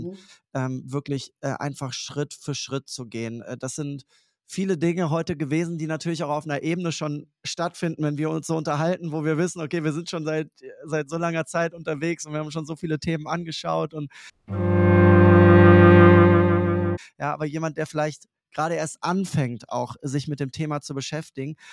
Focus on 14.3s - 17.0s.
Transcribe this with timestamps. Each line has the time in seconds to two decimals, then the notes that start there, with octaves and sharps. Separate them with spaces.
14.53 G2 F3